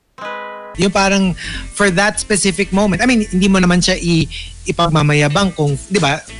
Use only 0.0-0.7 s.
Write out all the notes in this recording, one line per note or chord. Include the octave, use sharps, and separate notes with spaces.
G#3 C4 B4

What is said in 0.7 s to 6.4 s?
Yung parang for that specific moment. I mean, hindi mo naman siya i ipagmamayabang kung, 'di ba?